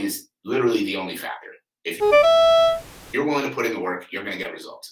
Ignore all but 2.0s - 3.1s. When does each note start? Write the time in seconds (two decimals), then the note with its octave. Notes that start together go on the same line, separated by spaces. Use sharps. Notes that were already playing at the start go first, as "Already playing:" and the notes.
2.01 G#4
2.12 D5
2.23 E5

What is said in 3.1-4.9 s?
you're willing to put in the work, you're going to get results.